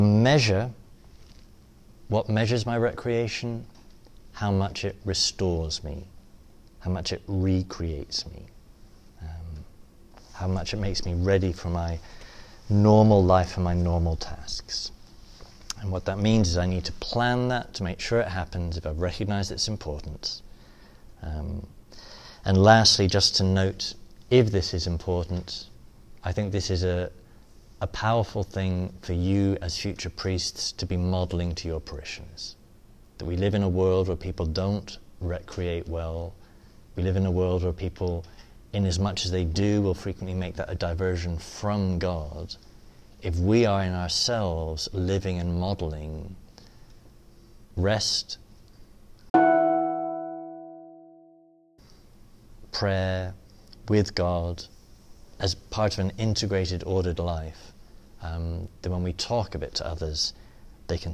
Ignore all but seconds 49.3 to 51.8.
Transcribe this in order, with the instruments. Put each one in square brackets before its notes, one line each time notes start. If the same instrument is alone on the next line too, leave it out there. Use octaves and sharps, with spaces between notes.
[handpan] E4 F#5